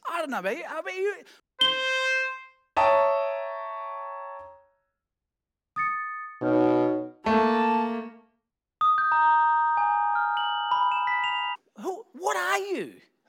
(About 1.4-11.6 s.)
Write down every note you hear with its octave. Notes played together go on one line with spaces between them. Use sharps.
C5 G7
C#5 E5 G5 A5 A#5 D#6
D#6 A6 C#7
B2 D#4 C#5 F6
A3 A#3 A5
D#6
G6
A#5
G#5
F6
F#7
B5
E7
B6
F7